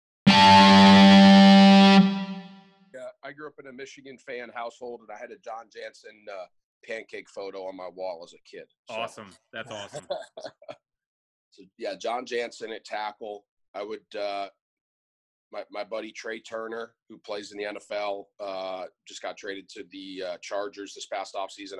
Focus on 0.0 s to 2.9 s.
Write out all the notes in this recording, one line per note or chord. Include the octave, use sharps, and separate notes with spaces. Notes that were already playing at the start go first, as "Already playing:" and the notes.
G3 A5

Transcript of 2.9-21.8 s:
Uh, I grew up in a Michigan fan household, and I had a Jon Jansen uh, pancake photo on my wall as a kid. So. Awesome. That's awesome. so yeah, Jon Jansen at tackle. I would. Uh, my, my buddy Trai Turner, who plays in the NFL, uh, just got traded to the uh, Chargers this past offseason.